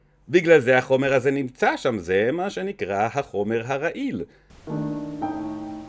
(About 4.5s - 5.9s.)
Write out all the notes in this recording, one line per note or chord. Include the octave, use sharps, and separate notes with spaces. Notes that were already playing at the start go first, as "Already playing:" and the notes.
D#3 A3 D4
A2 A3 D#4 G5